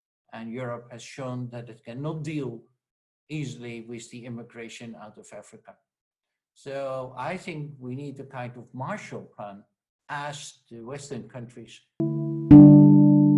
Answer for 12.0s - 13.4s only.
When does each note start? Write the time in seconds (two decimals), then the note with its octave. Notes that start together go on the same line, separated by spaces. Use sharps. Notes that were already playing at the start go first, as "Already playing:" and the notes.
Already playing: D3 A3 E4
12.51 D3 G3 D4